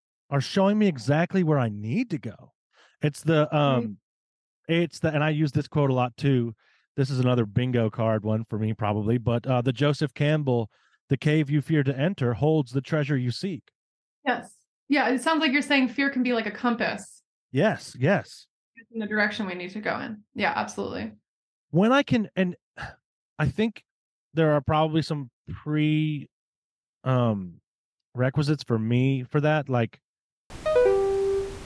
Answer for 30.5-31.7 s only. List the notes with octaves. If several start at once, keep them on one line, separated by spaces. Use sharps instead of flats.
D#5
B4
G4